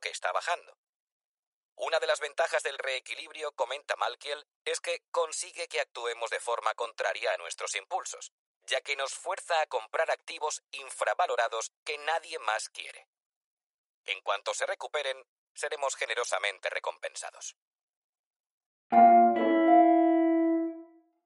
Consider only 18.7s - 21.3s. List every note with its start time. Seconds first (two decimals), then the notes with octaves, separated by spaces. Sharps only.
18.92 A#2 F4 F5 G5
19.36 C#4 E4 A4 C#5
19.67 F5